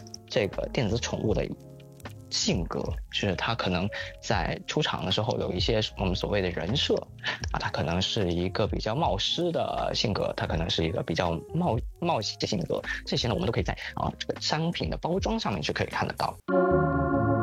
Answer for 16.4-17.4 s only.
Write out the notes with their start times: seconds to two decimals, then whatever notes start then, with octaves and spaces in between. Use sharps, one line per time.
16.48 F#3 C#4 F4
16.71 D#2
16.93 C#3
17.14 A2